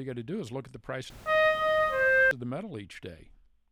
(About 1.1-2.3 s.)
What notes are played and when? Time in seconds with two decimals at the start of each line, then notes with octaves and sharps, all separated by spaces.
1.27 D#5
1.60 D#5
1.92 C5